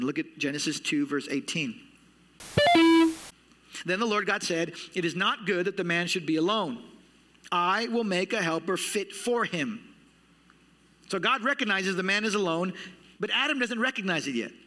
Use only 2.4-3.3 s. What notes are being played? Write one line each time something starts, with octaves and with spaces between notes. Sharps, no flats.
D5
F5
E4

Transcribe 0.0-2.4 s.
Look at Genesis 2, verse 18.